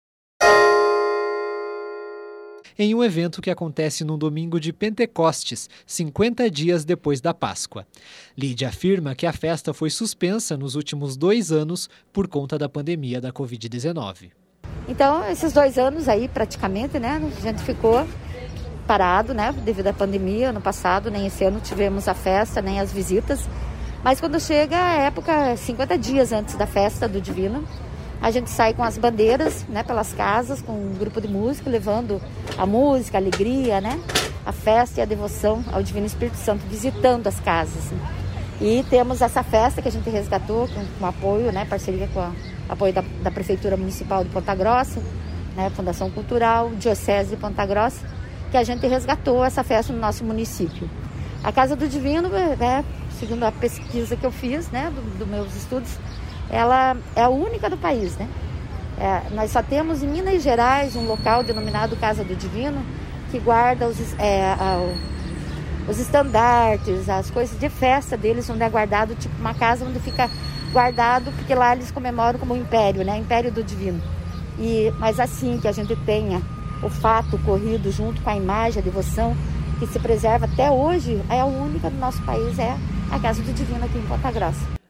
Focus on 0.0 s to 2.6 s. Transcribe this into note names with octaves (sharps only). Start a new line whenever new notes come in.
F4 G#4 A#4 D5 D#5 F5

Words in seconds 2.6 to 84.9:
em um evento que acontece no domingo de Pentecostes, 50 50 dias depois da Páscoa. Lídia afirma que a festa foi suspensa nos últimos dois anos por conta da pandemia da Covid-19. Então, esses dois anos aí, praticamente, né, a gente ficou parado, né, devido à pandemia. Ano passado, nem esse ano tivemos a festa, nem as visitas. Mas quando chega a época, 50 dias antes da festa do Divino, A gente sai com as bandeiras, né, pelas casas, com um grupo de música, levando a música, a alegria, né, a festa e a devoção ao Divino Espírito Santo, visitando as casas. E temos essa festa que a gente resgatou com, com apoio, né, parceria com o apoio da, da, Prefeitura Municipal de Ponta Grossa, né, Fundação Cultural, Diocese de Ponta Grossa, que a gente resgatou essa festa no nosso município. A Casa do Divino, né, segundo a pesquisa que eu fiz, né, dos do meus estudos, ela é a única do país, né? É, nós só temos em Minas Gerais um local denominado Casa do Divino que guarda os, é, os estandartes, as coisas de festa deles, onde é guardado, tipo uma casa onde fica guardado, porque lá eles comemoram como império, né? Império do Divino. E, mas assim que a gente tenha o fato ocorrido junto com a imagem, a devoção, que se preserva até hoje, é a única do nosso país, é a Casa do Divino aqui em Ponta Grossa.